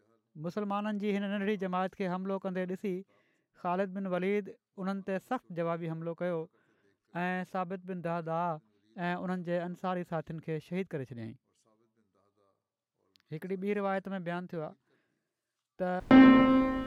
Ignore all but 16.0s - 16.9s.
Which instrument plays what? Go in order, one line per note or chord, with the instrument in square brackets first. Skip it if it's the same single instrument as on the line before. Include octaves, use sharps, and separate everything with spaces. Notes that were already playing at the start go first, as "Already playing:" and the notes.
[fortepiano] C4